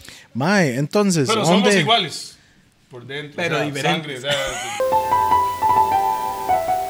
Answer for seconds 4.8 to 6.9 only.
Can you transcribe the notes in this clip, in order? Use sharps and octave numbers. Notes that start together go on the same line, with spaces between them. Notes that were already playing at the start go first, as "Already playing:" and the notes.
Already playing: C5
A5
B5
B5
A5
B5
A5
G5
F#5
E5
F#5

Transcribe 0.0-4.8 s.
Mae, entonces, Pero somos ¿dónde, iguales por dentro, Pero o sea, diferentes. sangre, o sea,